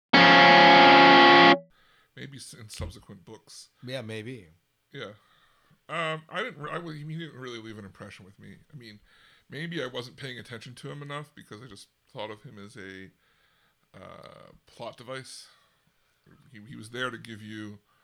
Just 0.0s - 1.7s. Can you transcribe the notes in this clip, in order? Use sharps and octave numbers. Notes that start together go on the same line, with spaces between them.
F3 C#4